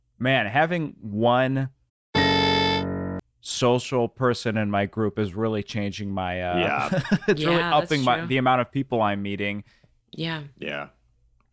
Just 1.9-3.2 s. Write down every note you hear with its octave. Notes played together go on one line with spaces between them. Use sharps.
F#1 C#3 A4 A#6